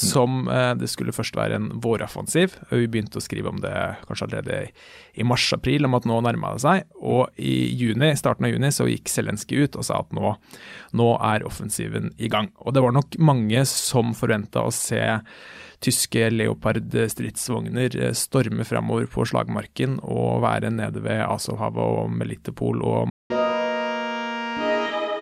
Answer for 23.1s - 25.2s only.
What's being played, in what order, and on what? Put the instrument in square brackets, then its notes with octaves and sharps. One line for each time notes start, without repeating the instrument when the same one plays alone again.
[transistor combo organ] A#3 [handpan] F#4 B4 D#5
[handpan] D4 [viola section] E4 G#4 D#5